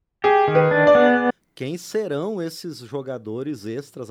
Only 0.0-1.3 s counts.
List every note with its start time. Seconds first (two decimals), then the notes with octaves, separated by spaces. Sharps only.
0.24 G4 G#4
0.48 D#3
0.55 B4
0.71 D4
0.87 D5
0.95 B3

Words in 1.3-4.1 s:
quem serão esses jogadores extras